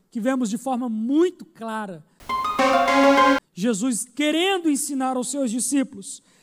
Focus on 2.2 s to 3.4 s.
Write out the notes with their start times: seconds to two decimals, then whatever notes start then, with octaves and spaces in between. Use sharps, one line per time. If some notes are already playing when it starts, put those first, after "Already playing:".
2.29 C6
2.44 D#6
2.59 C4 C#5
2.73 F5
2.87 C#4 C6
3.03 C#5
3.17 C5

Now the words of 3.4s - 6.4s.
Jesus querendo ensinar aos seus discípulos,